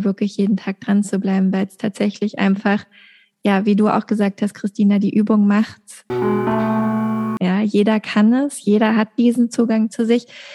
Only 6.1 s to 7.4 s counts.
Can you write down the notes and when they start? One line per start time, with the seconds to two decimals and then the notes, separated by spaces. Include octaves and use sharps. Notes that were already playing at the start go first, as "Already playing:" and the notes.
Already playing: B2
6.22 G#3
6.47 A3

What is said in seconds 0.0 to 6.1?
wirklich jeden Tag dran zu bleiben, weil es tatsächlich einfach ja, wie du auch gesagt hast, Christina, die Übung macht's.